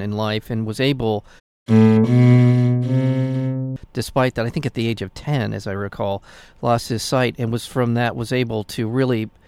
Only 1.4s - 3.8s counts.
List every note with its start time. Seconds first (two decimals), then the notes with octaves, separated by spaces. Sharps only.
1.69 A2
2.08 B2
2.86 C3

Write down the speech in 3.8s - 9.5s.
despite that, I think at the age of ten, as I recall, lost his sight, and was from that was able to really